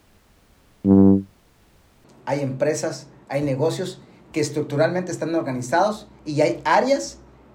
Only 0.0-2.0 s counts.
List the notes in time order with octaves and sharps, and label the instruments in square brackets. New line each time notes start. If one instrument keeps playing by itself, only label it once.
[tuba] G2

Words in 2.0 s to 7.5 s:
hay empresas, hay negocios que estructuralmente están organizados y hay áreas